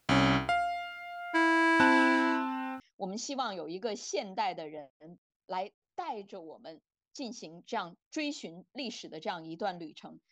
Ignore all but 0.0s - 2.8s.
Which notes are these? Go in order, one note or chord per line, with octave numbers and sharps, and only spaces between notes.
C2 C#4
F5
E4
C4 A5 F#6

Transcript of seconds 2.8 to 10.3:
我们希望有一个现代的人来带着我们进行这样追寻历史的这样一段旅程。